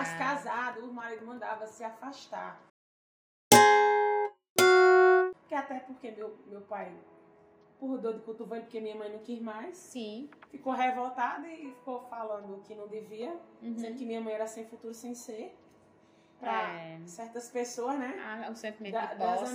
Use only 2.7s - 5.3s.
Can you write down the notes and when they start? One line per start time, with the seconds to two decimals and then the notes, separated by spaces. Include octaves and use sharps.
3.52 G#4 C5 A#5
4.58 F#4 F5